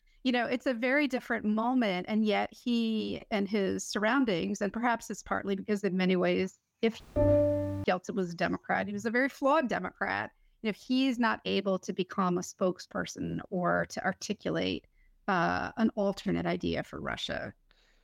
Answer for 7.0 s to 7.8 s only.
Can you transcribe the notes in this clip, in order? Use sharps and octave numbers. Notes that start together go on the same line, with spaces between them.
G2 D4